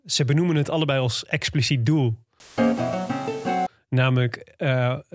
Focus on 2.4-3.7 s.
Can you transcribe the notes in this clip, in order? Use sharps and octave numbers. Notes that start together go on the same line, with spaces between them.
E2 A#3 C#4 G#4 C5 D#5
F2 B2 E4 D#5
F#3
C#3 C4 C#4
A4
F#3 C4 F#4 F#5